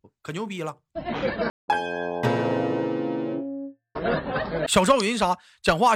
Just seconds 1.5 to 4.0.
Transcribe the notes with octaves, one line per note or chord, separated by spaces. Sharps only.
F2 G#5 G6
A#2 C#3 E3 C4
C#4